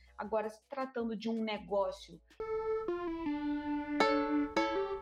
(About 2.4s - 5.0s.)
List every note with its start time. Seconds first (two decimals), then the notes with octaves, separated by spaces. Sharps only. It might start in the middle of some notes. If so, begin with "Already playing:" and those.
Already playing: A4
2.88 F4
3.07 E4
3.26 D4
4.00 A4 C#5
4.56 E4 A4 C#5
4.75 G4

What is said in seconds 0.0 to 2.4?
Agora, se tratando de um negócio